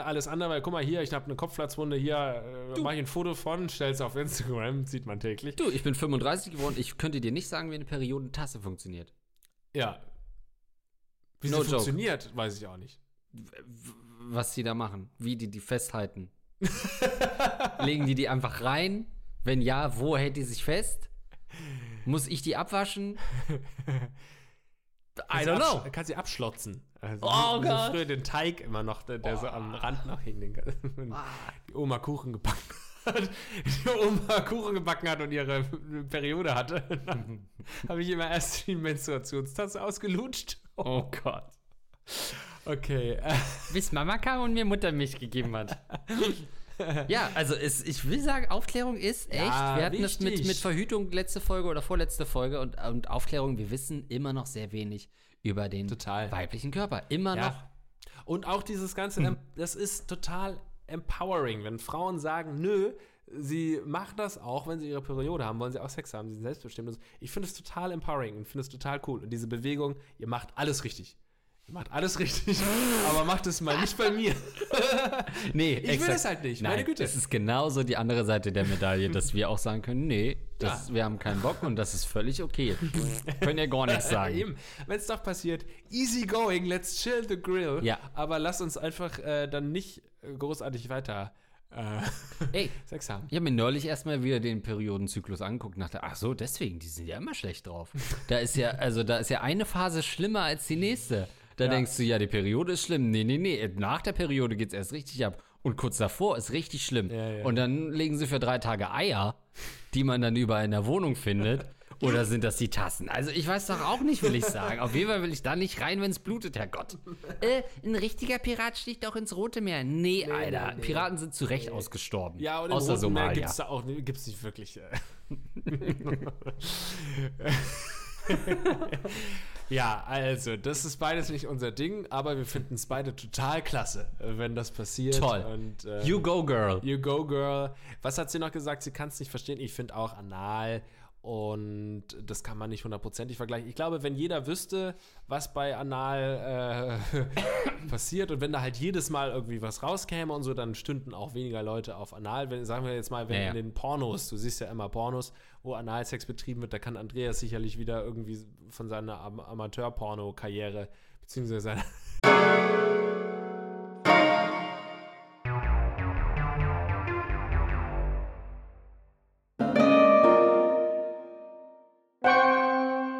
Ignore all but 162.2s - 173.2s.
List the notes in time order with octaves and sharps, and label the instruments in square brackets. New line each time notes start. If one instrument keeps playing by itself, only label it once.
[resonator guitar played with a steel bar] F#3 G3 A3 B3 G#4 D5
F3 G#3 D#4 B4 C#5 F5
[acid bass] B2
A#1
F#2
D#1
D3
F2
G2
F4
G1
E2
G1
[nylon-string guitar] D2 C4 F5
[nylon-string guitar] G#3 A#3 C#4 [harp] D5 D#5
[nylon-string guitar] C4 F4 A#4
[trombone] C4 [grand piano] C5 [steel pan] F#5 G5 C#6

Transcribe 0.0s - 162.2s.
Alles andere, weil guck mal hier, ich habe eine Kopfplatzwunde, hier äh, mache ich ein Foto von, stell's auf Instagram, sieht man täglich. Du, ich bin 35 geworden, ich könnte dir nicht sagen, wie eine Periodentasse funktioniert. Ja, wie no sie joke. funktioniert, weiß ich auch nicht. Was sie da machen, wie die die festhalten. Legen die die einfach rein? Wenn ja, wo hält die sich fest? Muss ich die abwaschen? I don't know. Kann sie abschlotzen. Also oh wie, Gott. früher den Teig immer noch, der, der oh. so am Rand noch hing. Die Oma Kuchen gebacken hat. Die Oma Kuchen gebacken hat und ihre Periode hatte. habe ich immer erst die Menstruationstasse ausgelutscht. Oh Gott. Okay. Bis Mama kam und mir Muttermilch gegeben hat. ja, also es, ich will sagen, Aufklärung ist echt. Ja, wir hatten es mit, mit Verhütung letzte Folge oder vorletzte Folge und, und Aufklärung, wir wissen immer noch sehr wenig über den total. weiblichen Körper. Immer ja. noch. Und auch dieses Ganze, hm. das ist total empowering, wenn Frauen sagen, nö, sie machen das auch, wenn sie ihre Periode haben, wollen sie auch Sex haben, sie sind selbstbestimmt. so. Ich finde es total empowering und finde es total cool. Und diese Bewegung, ihr macht alles richtig. Ihr macht alles richtig, aber macht es mal nicht bei mir. Nee, Ich will es halt nicht, Nein, meine Güte. Es ist genauso die andere Seite der Medaille, dass wir auch sagen können, nee, das, wir haben keinen Bock und das ist völlig okay. Wir können ja gar nichts sagen. Wenn es doch passiert, easy going, let's chill the grill. Ja. Aber lass uns einfach äh, dann nicht äh, großartig weiter äh, Ey, Sex haben. ich habe mir neulich erstmal wieder den Periodenzyklus angeguckt und dachte, ach so, deswegen, die sind ja immer schlecht drauf. Da ist ja, also da ist ja eine Phase schlimmer als die nächste. Da Ja. denkst du, ja, die Periode ist schlimm. Nee, nee, nee, nach der Periode geht's erst richtig ab. Und kurz davor ist richtig schlimm. Ja, ja. Und dann legen sie für drei Tage Eier, die man dann überall in der Wohnung findet. Oder sind das die Tassen? Also ich weiß doch auch nicht, will ich sagen. Auf jeden Fall will ich da nicht rein, wenn es blutet, Herrgott. Äh, ein richtiger Pirat sticht auch ins Rote Meer. Nee, Alter. Piraten sind zu Recht ausgestorben. Ja, und im Außer Roten Meer Somalia. gibt es da auch gibt's nicht wirklich. Äh. ja, also, das ist beides nicht unser Ding, aber wir finden es beide total klasse, wenn das passiert. Toll. Und, äh, you go, girl. You go, girl. Was hat sie noch gesagt? Sie kann es nicht verstehen. Ich finde auch anal. Und das kann man nicht hundertprozentig vergleichen. Ich glaube, wenn jeder wüsste, was bei Anal äh, passiert und wenn da halt jedes Mal irgendwie was rauskäme und so, dann stünden auch weniger Leute auf Anal. Wenn, sagen wir jetzt mal, wenn Ja, ja. in den Pornos, du siehst ja immer Pornos, wo Analsex betrieben wird, da kann Andreas sicherlich wieder irgendwie von seiner Am Amateur-Porno-Karriere, beziehungsweise seiner